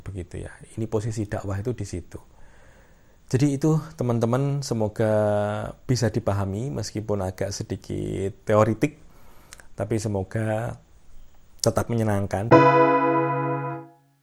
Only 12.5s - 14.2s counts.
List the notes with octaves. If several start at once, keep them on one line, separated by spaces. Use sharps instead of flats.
C#3 E4 B4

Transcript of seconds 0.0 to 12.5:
begitu ya. Ini posisi dakwah itu di situ. Jadi itu teman-teman semoga bisa dipahami meskipun agak sedikit teoritik tapi semoga tetap menyenangkan